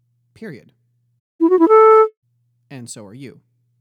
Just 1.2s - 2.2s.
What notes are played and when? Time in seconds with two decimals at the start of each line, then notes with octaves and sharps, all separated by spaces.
1.40 E4
1.50 F#4
1.59 E4
1.68 A4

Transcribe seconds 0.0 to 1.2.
period.